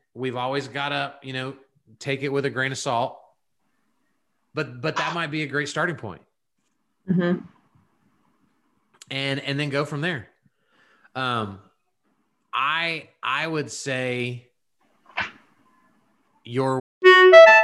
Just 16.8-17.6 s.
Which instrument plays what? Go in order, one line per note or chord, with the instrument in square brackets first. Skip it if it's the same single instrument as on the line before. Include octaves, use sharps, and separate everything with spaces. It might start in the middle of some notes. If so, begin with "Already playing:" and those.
[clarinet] F#4
E5
A5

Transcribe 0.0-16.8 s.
we've always got to, you know, take it with a grain of salt. But but that might be a great starting point. Mm-hmm. And and then go from there. Um I I would say you're